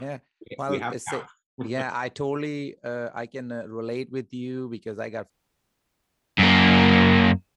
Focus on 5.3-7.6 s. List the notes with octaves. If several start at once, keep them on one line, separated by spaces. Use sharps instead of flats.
F#2 A#3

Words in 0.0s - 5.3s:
Yeah. Well we yeah i totally uh, i can uh, relate with you because i got